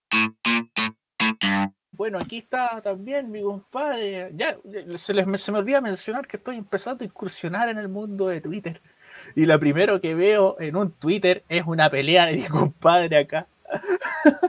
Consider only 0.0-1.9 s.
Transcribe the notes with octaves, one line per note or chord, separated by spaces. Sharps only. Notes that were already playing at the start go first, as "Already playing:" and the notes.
A2
A#2
A2
A2
G2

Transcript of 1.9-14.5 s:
Bueno, aquí está también mi compadre. Ya se, les, se me olvida mencionar que estoy empezando a incursionar en el mundo de Twitter. Y lo primero que veo en un Twitter es una pelea de mi compadre acá.